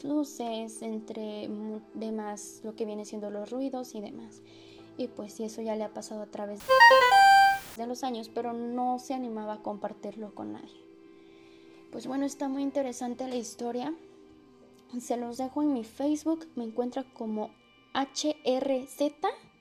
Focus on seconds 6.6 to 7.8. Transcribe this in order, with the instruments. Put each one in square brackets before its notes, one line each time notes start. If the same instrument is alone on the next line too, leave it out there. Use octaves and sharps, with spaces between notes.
[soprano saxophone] C5
A#5
C5
B4
G5